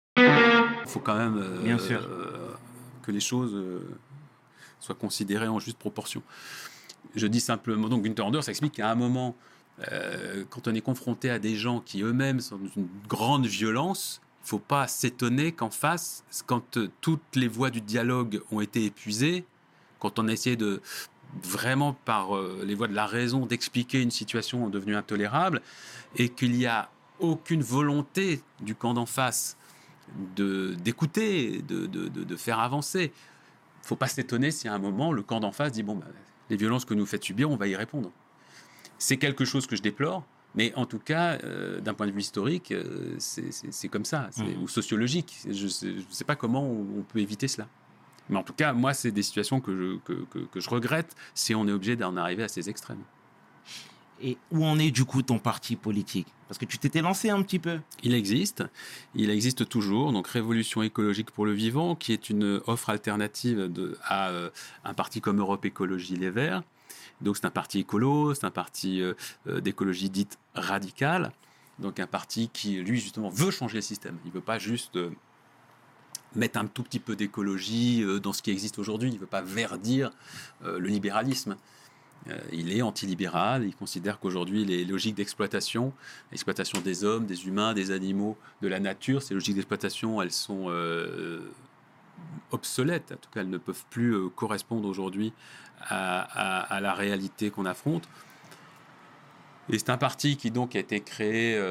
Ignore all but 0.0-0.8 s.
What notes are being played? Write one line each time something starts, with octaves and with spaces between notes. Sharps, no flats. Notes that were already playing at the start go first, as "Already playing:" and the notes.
B3
D3
A#3